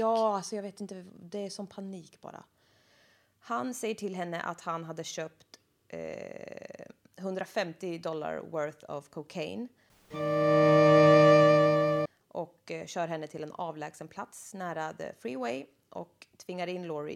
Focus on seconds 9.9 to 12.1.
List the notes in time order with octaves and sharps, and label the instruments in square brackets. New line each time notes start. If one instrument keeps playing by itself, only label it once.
[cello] D#3 D5